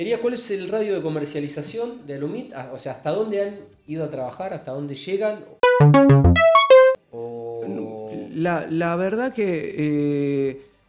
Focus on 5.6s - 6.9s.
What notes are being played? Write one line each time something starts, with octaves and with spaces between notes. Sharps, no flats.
B4
D3
C#4
C#3
F2
E5
C#6
C5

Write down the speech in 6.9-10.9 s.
O... La, la verdad que eh,